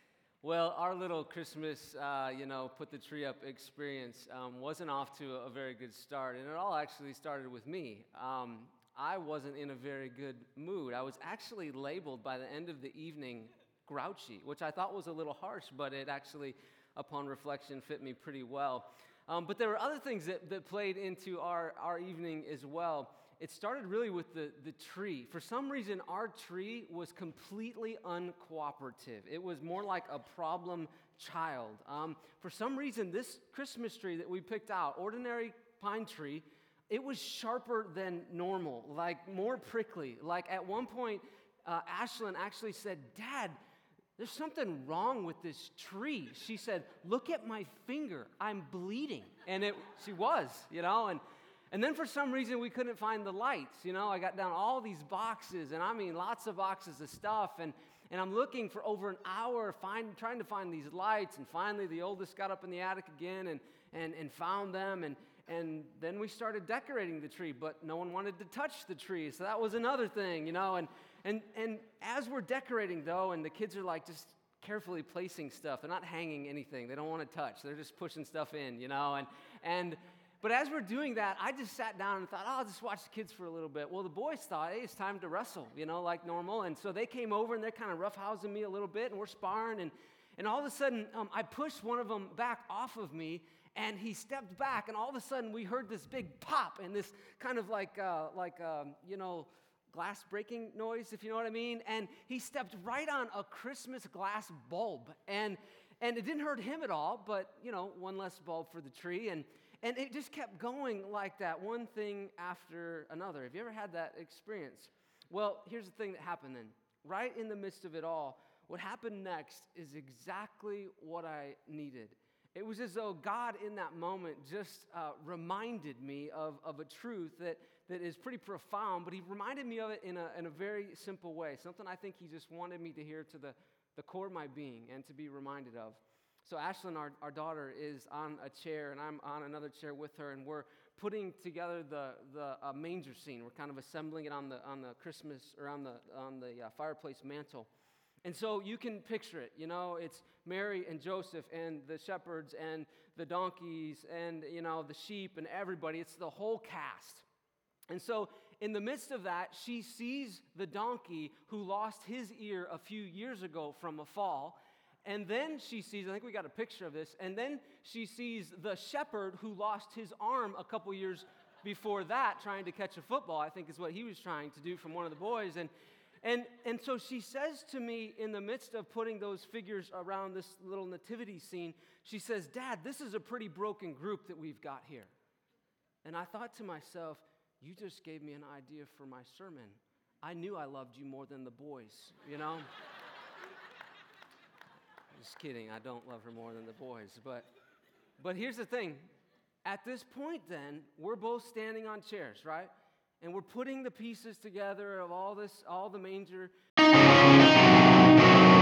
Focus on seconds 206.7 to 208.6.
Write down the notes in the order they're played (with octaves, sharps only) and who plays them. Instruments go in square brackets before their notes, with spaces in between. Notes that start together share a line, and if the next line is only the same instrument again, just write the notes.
[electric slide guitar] D#4
C#3 F3 D#4
C#4
C#4
D#4
C3 F#3
C3 D#3 F#3